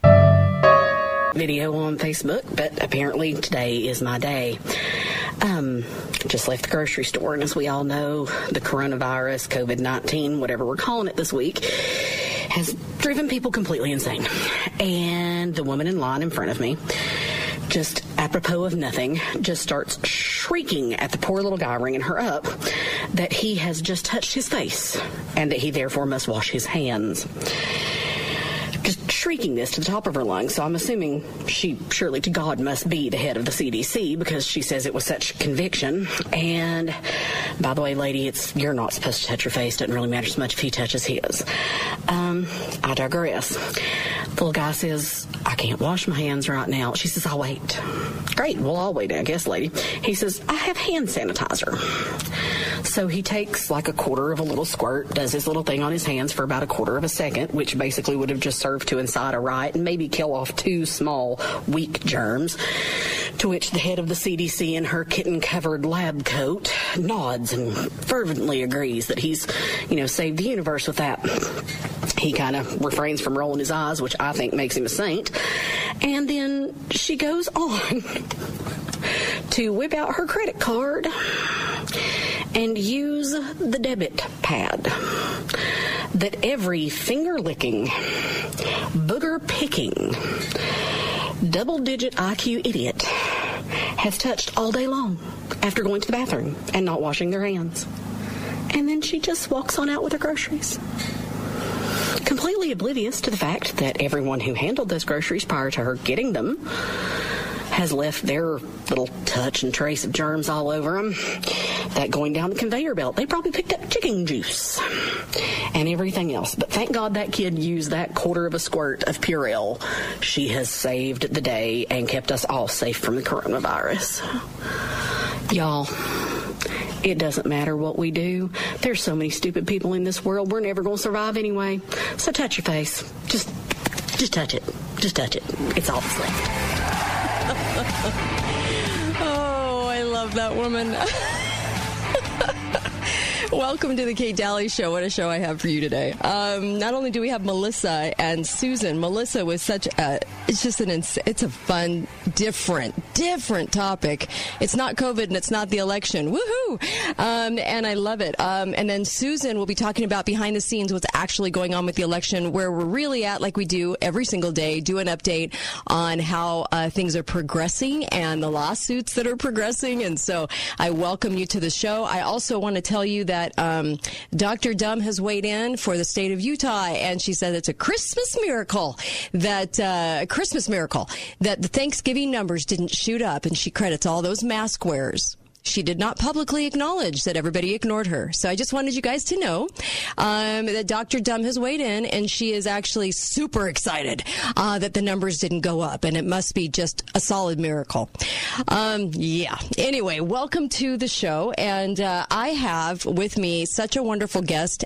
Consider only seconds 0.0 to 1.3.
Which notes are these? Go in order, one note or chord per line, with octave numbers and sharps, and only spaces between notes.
G2 D3 F#3 D5 E5
C#5 D#5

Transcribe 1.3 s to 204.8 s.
video on Facebook, but apparently today is my day. Um, just left the grocery store, and as we all know, the coronavirus, COVID 19, whatever we're calling it this week, has driven people completely insane. And the woman in line in front of me, just apropos of nothing, just starts shrieking at the poor little guy ringing her up that he has just touched his face and that he therefore must wash his hands shrieking this to the top of her lungs. So I'm assuming she surely to God must be the head of the CDC because she says it was such conviction. And by the way, lady, it's you're not supposed to touch your face. Doesn't really matter so much if he touches his. Um, I digress. The little guy says, I can't wash my hands right now. She says, I'll wait. Great. Well, I'll wait, I guess, lady. He says, I have hand sanitizer. So he takes like a quarter of a little squirt, does his little thing on his hands for about a quarter of a second, which basically would have just served to incite a riot and maybe kill off two small, weak germs. To which the head of the CDC in her kitten covered lab coat nods and fervently agrees that he's, you know, saved the universe with that. He kind of refrains from rolling his eyes, which I think makes him a saint. And then she goes on to whip out her credit card and use the debit pad that every finger licking, booger picking, double digit IQ idiot has touched all day long after going to the bathroom and not washing their hands. And then she just walks on out with her groceries completely oblivious to the fact that everyone who handled those groceries prior to her getting them has left their little touch and trace of germs all over them. That going down the conveyor belt, they probably picked up chicken juice and everything else. But thank God that kid used that quarter of a squirt of Purell. She has saved the day and kept us all safe from the coronavirus. Y'all, it doesn't matter what we do. There's so many stupid people in this world. We're never going to survive anyway. So touch your face. Just, just touch it. Just touch it. It's all that's left. oh, I love that woman. Welcome to the Kate Dalley Show. What a show I have for you today. Um, not only do we have Melissa and Susan. Melissa was such a, it's just an, ins- it's a fun, different, different topic. It's not COVID and it's not the election. Woohoo! Um, and I love it. Um, and then Susan will be talking about behind the scenes what's actually going on with the election, where we're really at, like we do every single day, do an update on how uh, things are progressing and the lawsuits that are progressing. And so I welcome you to the show. I also want to tell you that um, Dr. Dumb has weighed in for the state of Utah, and she said it's a Christmas miracle that uh, Christmas miracle that the Thanksgiving numbers didn't shoot up, and she credits all those mask wearers she did not publicly acknowledge that everybody ignored her. So I just wanted you guys to know um, that Dr. Dumb has weighed in, and she is actually super excited uh, that the numbers didn't go up, and it must be just a solid miracle. Um, yeah. Anyway, welcome to the show, and uh, I have with me such a wonderful guest,